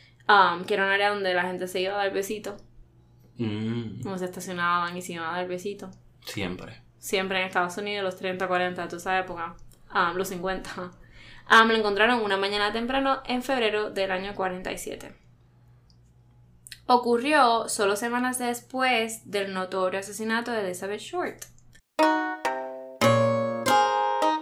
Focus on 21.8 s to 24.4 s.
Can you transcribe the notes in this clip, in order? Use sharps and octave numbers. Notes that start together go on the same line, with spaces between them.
D#4 F#4
C3
A#2 C#3 C#5
G#4 A#4 C5
D#4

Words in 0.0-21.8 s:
um, que era un área donde la gente se iba a dar besito, Mm, donde se estacionaban y se iban a dar besito. siempre. Siempre en Estados Unidos, los 30, 40, toda esa época, um, los 50. Um, lo encontraron una mañana temprano en febrero del año 47. Ocurrió solo semanas después del notorio asesinato de Elizabeth Short,